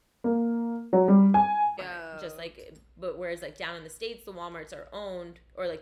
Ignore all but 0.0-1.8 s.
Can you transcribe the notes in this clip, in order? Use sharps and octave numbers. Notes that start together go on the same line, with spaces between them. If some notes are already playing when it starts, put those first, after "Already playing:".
A#3
F#3
G3
G#5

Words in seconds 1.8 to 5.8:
Yeah. Just like, but whereas like down in the states, the WalMarts are owned or like